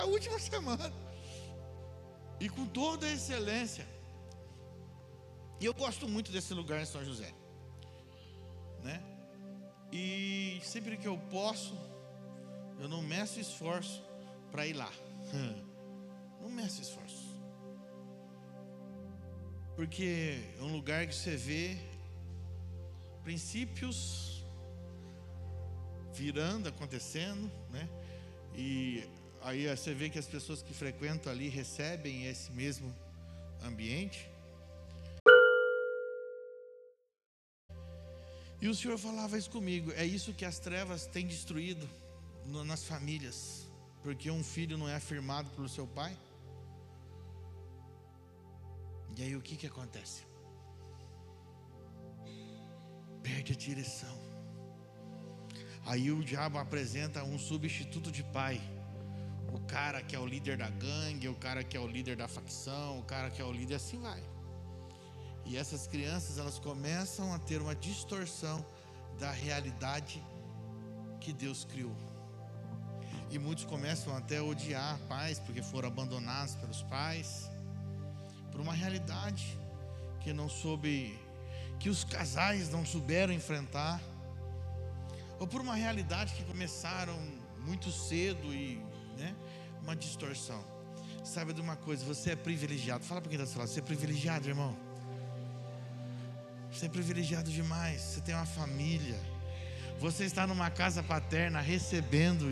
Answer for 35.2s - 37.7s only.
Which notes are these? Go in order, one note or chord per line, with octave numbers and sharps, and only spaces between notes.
A4 B4 F6 F#6 F#7